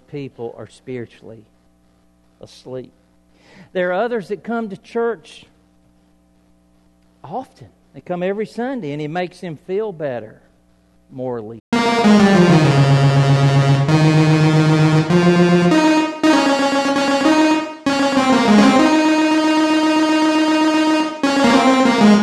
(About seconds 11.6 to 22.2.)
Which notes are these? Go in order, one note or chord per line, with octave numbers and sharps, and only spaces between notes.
A#3
G#3
G3
F3
D#3
C#3
D#3
F3
D#4
D#4
C#4
C#4
D#4
C#4
C4
A#3
G#3
C#4
C4
D#4
C#4
A#3
C4
A#3
G#3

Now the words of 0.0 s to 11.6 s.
people are spiritually asleep. There are others that come to church often. They come every Sunday and it makes them feel better morally